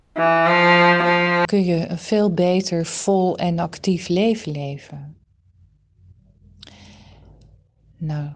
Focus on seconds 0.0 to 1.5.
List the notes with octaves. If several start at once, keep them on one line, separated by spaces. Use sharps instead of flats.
E3
F3
F3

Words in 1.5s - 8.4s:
kun je een veel beter vol en actief leven leven. Nou,